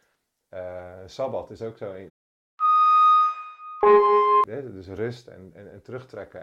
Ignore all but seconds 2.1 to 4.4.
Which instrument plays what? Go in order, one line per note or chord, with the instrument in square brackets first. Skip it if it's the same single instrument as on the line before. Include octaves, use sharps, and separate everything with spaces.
[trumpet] D#6
[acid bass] G#4 [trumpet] C6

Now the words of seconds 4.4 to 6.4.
Dus rust en, en, en terugtrekken.